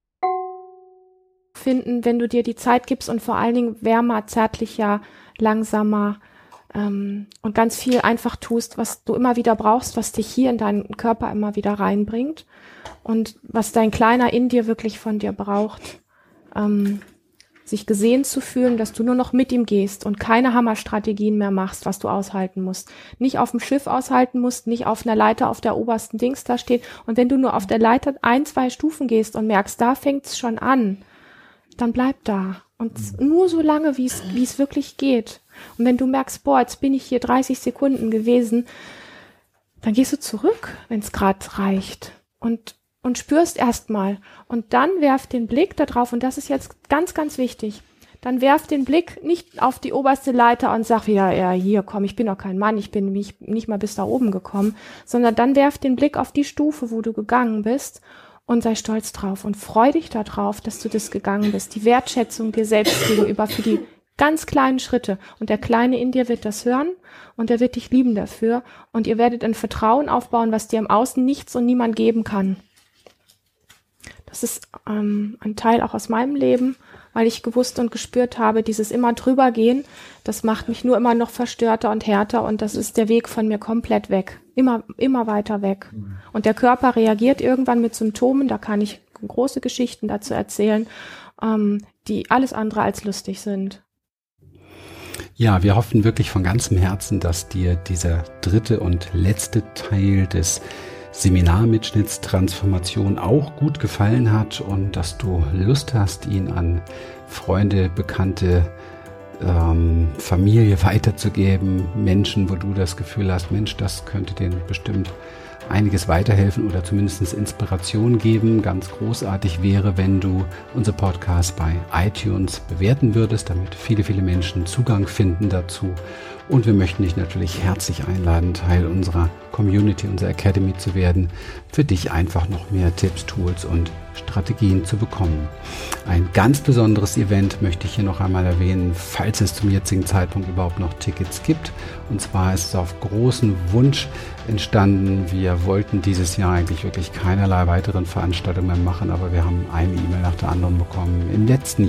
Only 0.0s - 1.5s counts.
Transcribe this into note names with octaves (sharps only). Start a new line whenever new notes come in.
F#4 G4 F#5